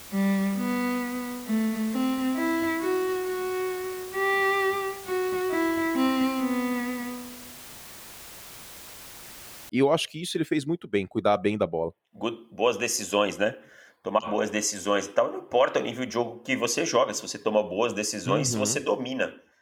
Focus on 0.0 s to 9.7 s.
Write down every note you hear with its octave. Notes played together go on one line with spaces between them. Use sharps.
G3
B3
A3
C4
E4
F#4
F#4
G4
F#4
E4
C4
B3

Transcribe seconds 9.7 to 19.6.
E eu acho que isso ele fez muito bem, cuidar bem da bola. Good, boas decisões, né? Tomar boas decisões e tal, não importa o nível de jogo que você joga, se você toma boas decisões, uhum. se você domina.